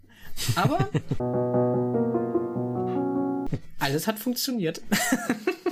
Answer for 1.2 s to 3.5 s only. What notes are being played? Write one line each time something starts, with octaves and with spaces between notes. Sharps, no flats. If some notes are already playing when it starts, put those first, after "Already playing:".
Already playing: B2
B2
B2
B2
A#3
F4
F4
B2
F#3
C#4
C#4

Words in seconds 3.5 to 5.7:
alles hat funktioniert.